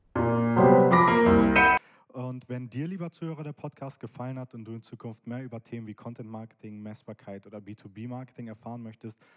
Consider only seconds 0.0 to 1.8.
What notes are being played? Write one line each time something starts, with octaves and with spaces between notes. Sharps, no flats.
A#2
C3 F#3 G3 B3 C5
F3 B5 D6 A#6
A#3
C2
F#5 B5 G6 C#7 D#7 E7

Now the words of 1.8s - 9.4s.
Und wenn dir, lieber Zuhörer, der Podcast gefallen hat und du in Zukunft mehr über Themen wie Content Marketing, Messbarkeit oder B2B Marketing erfahren möchtest,